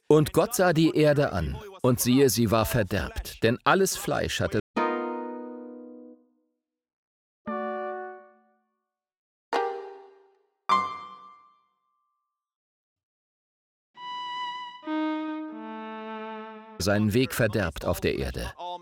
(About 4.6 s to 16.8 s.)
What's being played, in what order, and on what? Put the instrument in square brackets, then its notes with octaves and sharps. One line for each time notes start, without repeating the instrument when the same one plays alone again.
[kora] B3 D#4 F4 A#4
[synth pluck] A3 [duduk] F#4 [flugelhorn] D5
[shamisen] G4 G#4 A#4
[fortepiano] C6 D6
[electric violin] B5
D#4
A3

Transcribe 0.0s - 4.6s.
Und Gott sah die Erde an, und siehe, sie war verderbt, denn alles Fleisch hatte